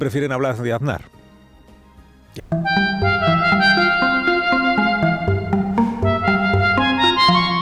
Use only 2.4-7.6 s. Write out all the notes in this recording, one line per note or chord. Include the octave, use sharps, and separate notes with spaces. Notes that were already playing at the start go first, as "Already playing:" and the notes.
E3
G5
G3
G2 F5
E5
E3
F5
G3
G5
F4 F5
C4
F4
C4
G#3
E3
G2
G3
A#3
G2 E5
F5
G3
F5
G2
F5
C4 G#5
A#5
F4
C6
F3
C#6